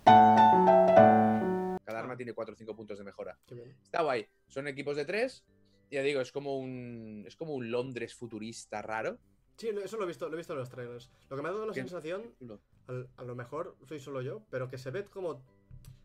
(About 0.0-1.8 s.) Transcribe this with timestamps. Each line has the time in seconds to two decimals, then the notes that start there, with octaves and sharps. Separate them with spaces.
0.07 A2 F#5 A5
0.36 F#5 A5
0.52 F#3
0.67 E5 G5
0.88 E5
0.96 A2 D5 F#5
1.41 F#3